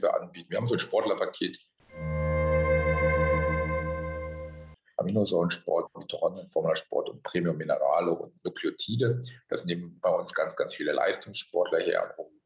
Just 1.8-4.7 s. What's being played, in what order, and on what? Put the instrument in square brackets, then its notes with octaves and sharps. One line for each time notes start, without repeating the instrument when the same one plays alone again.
[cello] D#2 C5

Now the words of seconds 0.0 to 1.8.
wir anbieten. Wir haben so ein Sportlerpaket,